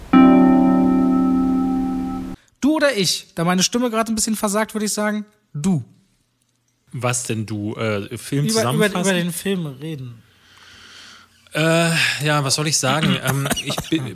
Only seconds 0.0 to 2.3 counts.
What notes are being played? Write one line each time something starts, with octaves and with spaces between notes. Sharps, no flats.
F#3 C4 D4 E4